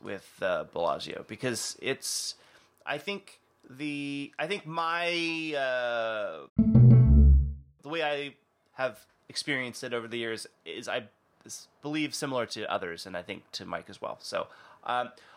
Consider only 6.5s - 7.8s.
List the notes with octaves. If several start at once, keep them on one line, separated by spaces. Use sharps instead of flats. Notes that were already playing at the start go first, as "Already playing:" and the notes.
A3
B2 A3
A3
C#2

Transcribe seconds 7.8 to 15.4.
the way I have experienced it over the years is I believe similar to others and I think to Mike as well. So um,